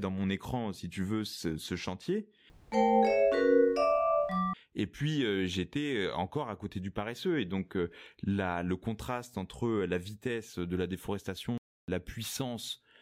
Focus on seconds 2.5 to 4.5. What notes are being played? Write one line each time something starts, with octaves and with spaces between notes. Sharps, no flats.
A3 A#4 C5 G5
G#4 C#5 E5
C#4 F#4 A#4 B4
D5 E5 F5 D6
F#3 D6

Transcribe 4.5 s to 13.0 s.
et puis euh, j'étais encore à côté du paresseux, et donc euh, le contraste entre la vitesse de la déforestation, la puissance